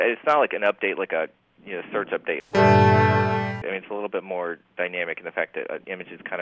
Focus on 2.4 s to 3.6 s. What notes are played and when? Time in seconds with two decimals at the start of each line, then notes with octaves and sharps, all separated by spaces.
2.55 G2 A#2 D3 G3 A3